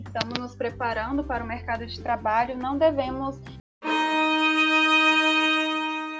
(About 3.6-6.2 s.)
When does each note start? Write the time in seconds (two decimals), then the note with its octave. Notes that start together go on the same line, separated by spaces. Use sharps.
3.83 D#4 D#5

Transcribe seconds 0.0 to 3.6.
estamos nos preparando para o mercado de trabalho, não devemos